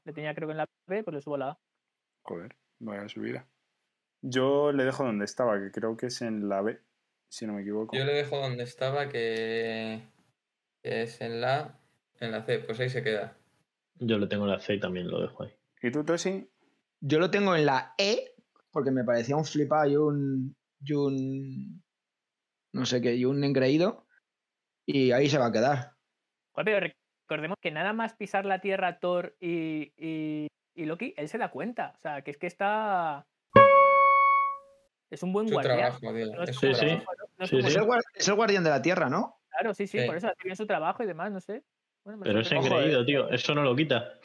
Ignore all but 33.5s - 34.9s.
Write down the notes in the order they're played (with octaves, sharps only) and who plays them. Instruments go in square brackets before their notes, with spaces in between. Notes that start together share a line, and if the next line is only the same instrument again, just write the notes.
[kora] C#5 [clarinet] C#6